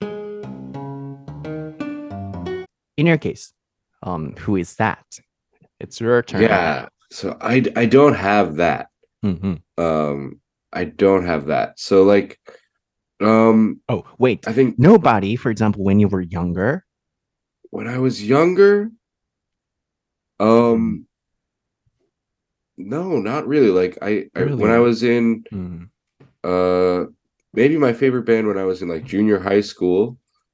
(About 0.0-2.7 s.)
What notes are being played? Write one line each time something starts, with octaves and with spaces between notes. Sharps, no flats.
G#3
C2
C#3
D2
D#3
D4
G2
F2
F#4